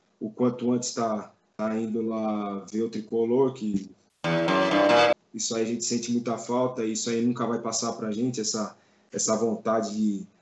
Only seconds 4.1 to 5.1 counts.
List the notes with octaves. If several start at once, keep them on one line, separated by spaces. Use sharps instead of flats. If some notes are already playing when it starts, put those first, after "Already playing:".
E2
F#2
G2
A#2